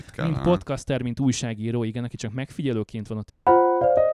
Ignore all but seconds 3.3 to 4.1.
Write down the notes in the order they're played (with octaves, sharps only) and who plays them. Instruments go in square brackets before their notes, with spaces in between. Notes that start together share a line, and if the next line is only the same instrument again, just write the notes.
[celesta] F4 C5 B5 [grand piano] F#5
[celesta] C5 D5 [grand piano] F5
[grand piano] D#5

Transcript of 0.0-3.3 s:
amit kell. Mint podcaster, mint újságíró, igen, aki csak megfigyelőként van ott,